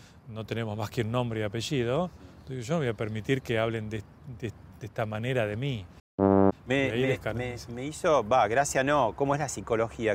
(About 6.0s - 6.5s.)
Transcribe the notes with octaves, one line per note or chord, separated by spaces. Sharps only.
G2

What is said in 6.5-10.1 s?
Me, me- me- me hizo, va, gracias no, ¿cómo es la psicología?